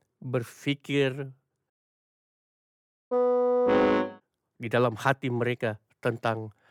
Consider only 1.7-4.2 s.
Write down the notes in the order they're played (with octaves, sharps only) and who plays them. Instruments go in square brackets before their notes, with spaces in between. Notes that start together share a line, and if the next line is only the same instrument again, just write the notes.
[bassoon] B3
[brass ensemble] G#2 F#3 C4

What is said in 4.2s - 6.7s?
di dalam hati mereka tentang